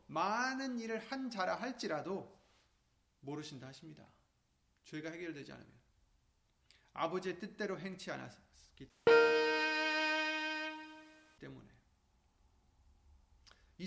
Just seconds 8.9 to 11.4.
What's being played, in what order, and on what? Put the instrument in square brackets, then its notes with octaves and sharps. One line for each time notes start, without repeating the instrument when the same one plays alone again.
[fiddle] D#4 [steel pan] A#4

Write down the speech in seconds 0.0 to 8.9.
많은 일을 한 자라 할지라도 모르신다 하십니다. 죄가 해결되지 않으면 아버지의 뜻대로 행치 않았기